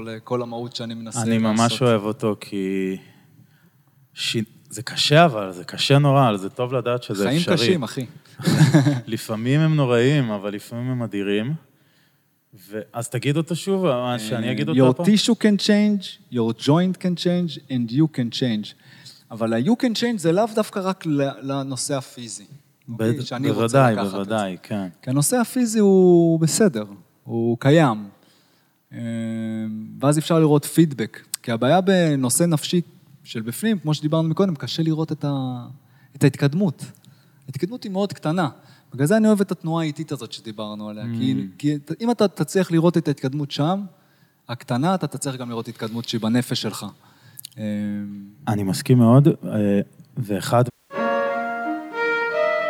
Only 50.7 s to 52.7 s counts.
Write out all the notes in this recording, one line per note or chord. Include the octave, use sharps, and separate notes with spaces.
A#3 C#5
F5
D#4
A#4
D#5 E5